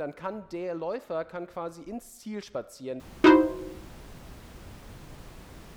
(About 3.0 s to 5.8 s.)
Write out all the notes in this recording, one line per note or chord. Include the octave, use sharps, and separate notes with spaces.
D#4 E4 F#4 B4 C5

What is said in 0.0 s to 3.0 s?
Dann kann der Läufer kann quasi ins Ziel spazieren.